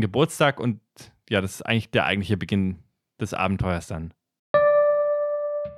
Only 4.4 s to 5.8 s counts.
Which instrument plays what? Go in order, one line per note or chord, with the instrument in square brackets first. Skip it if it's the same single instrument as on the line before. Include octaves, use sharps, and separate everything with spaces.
[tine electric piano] D5